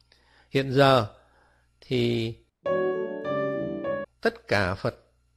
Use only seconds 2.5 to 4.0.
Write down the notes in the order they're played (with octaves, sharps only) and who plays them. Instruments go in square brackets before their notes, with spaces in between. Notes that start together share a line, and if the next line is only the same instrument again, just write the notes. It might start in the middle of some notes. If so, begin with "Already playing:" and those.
[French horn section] E3 B3 D4 F#4 [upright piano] C#5
[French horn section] F#3 A3 D4 F#4 A4
[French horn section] C#3 F#3 C#4 G4 [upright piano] D5
[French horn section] E2 D3 G3 B3 E4
[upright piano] C#5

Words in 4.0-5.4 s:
tất cả Phật